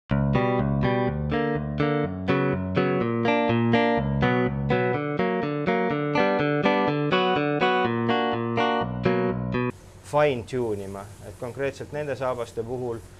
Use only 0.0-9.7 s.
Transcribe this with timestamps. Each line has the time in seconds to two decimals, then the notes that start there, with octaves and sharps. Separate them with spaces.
0.11 C#2
0.35 B2 G3
0.59 C#2
0.83 B2 G3
1.08 D2
1.32 D3 A#3
1.55 D2
1.80 D3 A#3
2.04 F#2
2.28 C#3 F#3 B3
2.53 F#2
2.77 C#3 F#3 B3
3.01 A#2
3.25 A#3 D4
3.49 A#2
3.73 A#3 D4
3.98 C#2
4.22 B2 F#3 B3
4.46 C#2
4.70 B2 F#3 B3
4.94 D3
5.19 F#3 A#3
5.43 D3
5.67 F#3 A#3
5.91 D3
6.15 G3 B3 D4
6.40 D3
6.64 G3 B3 D4
6.88 D3
7.12 F#3 B3 F#4
7.36 D3
7.61 F#3 B3 F#4
7.85 A#2
8.09 A#3 D4 F#4
8.33 A#2
8.57 A#3 D4 F#4
8.81 B1
9.05 B2 F#3 A#3
9.29 B1
9.54 B2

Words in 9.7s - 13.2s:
fine tune ima, et konkreetselt nende saabaste puhul